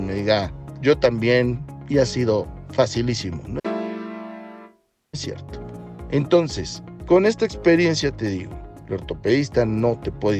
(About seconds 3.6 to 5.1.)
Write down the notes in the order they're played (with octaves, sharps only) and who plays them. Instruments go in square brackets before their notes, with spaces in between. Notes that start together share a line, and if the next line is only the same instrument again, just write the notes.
[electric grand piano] G3 A3 E4 F4 G4 E5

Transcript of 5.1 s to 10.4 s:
es cierto? Entonces, con esta experiencia te digo, el ortopedista no te puede